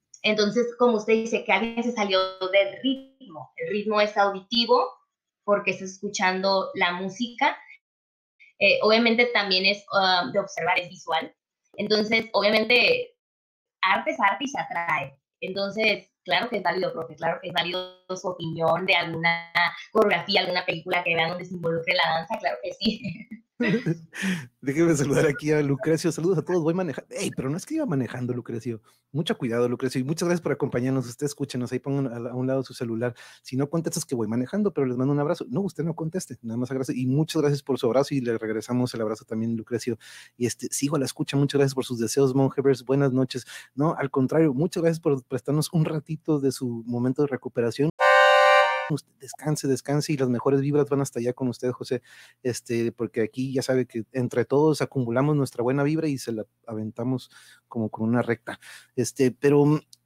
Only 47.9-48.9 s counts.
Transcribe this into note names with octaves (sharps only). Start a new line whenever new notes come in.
C5 D5 F#5 G5 A#5